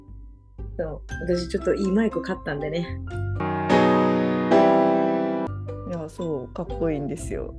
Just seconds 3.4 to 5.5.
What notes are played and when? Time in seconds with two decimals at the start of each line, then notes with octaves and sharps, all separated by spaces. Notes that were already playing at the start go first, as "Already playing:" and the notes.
Already playing: F#2 D#3 F#3
3.69 B2 F#3 B3 D#4 G#4
4.51 E3 G3 C4 E4 G4